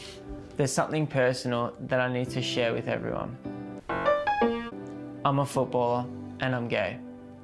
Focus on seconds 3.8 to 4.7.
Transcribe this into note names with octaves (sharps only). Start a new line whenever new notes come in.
F#1
D5
G#5
A#3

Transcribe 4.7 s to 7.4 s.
I'm a footballer and I'm gay.